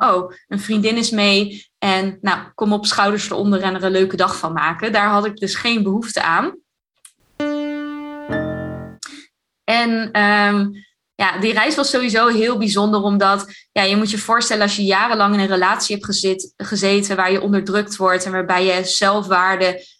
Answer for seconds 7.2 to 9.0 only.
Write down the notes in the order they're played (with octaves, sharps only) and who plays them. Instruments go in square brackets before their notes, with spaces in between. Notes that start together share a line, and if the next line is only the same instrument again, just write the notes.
[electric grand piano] D4
[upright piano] F1 D#4 A6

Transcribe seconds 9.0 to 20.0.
En um, ja, die reis was sowieso heel bijzonder, omdat ja, je moet je voorstellen als je jarenlang in een relatie hebt gezet, gezeten waar je onderdrukt wordt en waarbij je zelfwaarde